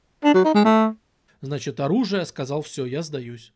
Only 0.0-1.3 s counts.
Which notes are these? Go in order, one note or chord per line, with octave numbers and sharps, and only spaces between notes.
D4
F#3
D#4
G#3
A3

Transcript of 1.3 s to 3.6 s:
значит, оружие, сказал, все, я сдаюсь.